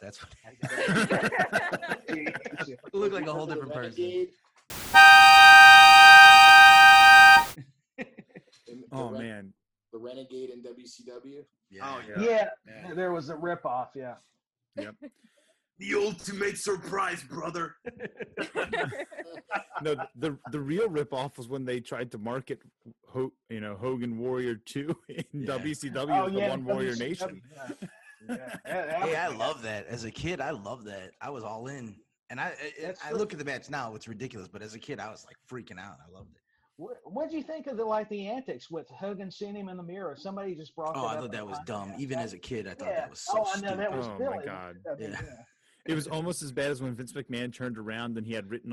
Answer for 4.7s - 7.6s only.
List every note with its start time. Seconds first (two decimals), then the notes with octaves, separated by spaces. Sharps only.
4.95 G5 A#5 D#6 G6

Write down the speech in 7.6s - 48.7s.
Renegade in- the Oh Ren- man. the Renegade in WCW. Oh Yeah. yeah. There was a ripoff. Yeah. Yep. The ultimate surprise, brother. No, the the real ripoff was when they tried to market, Ho, you know, Hogan Warrior Two in Yeah. WCW as oh, the One Warrior Nation. Yeah. Yeah. That- that Hey, I love that. As a kid, I love that. I was all in. And I I, I look at the match now, it's ridiculous. But as a kid, I was like freaking out. I loved it. What What'd you think of the like the antics with Hogan seeing him in the mirror? Somebody just brought. Oh, that I up thought that was the dumb. podcast. Even as a kid, I thought Yeah. that was so oh, I know that was Oh, my. God. I mean, Yeah. yeah. It was almost as bad as when Vince McMahon turned around and he had written